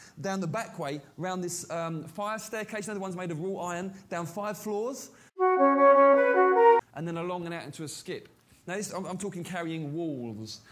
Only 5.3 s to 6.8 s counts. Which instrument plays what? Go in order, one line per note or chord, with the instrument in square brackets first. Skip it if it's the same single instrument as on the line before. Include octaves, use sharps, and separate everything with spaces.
[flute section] F#4
C#4
C#4
C#4
B4
F#4
A#4